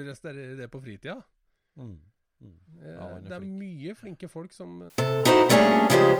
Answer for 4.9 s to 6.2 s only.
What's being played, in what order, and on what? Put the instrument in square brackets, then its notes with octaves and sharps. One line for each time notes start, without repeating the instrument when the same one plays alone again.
[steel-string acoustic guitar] C3 A4
D#4 E4 F#4 B4 C5
G3 A3 A#3 C#4 D4 G#4
C#3 F3 G#3 D4 G4 C5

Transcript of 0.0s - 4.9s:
restaurerer det på fritida. Mm. Mm. Ja, det er flink. mye flinke folk som,